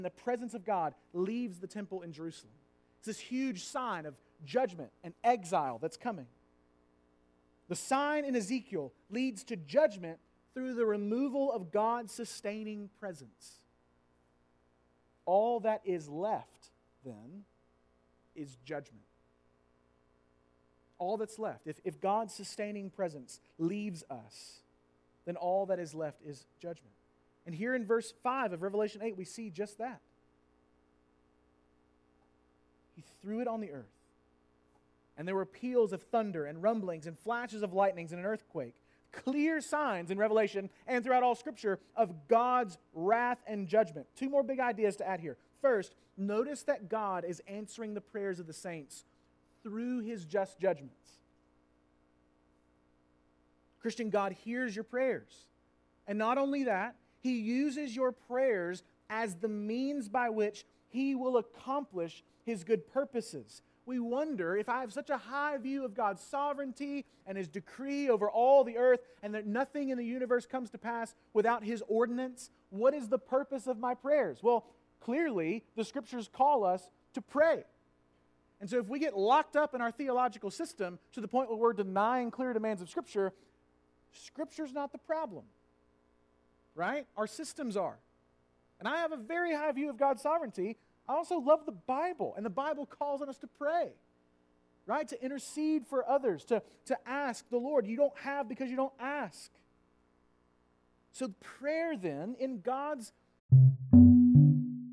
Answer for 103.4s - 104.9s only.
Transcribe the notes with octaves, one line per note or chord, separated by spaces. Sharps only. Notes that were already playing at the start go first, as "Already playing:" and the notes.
C3
F#2 B3
D3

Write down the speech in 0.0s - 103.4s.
the presence of God leaves the temple in Jerusalem. It's this huge sign of judgment and exile that's coming. The sign in Ezekiel leads to judgment through the removal of God's sustaining presence. All that is left, then, is judgment. All that's left. If, if God's sustaining presence leaves us, then all that is left is judgment. And here in verse 5 of Revelation 8, we see just that. He threw it on the earth and there were peals of thunder and rumblings and flashes of lightnings and an earthquake. Clear signs in Revelation and throughout all Scripture of God's wrath and judgment. Two more big ideas to add here. First, notice that God is answering the prayers of the saints through his just judgments. Christian, God hears your prayers. And not only that, he uses your prayers as the means by which he will accomplish his good purposes we wonder if I have such a high view of God's sovereignty and his decree over all the earth and that nothing in the universe comes to pass without his ordinance, what is the purpose of my prayers? Well, clearly, the scriptures call us to pray. And so if we get locked up in our theological system to the point where we're denying clear demands of Scripture, Scripture's not the problem. Right? Our systems are. And I have a very high view of God's sovereignty, I also love the Bible, and the Bible calls on us to pray, right? To intercede for others, to, to ask the Lord. You don't have because you don't ask. So, prayer then, in God's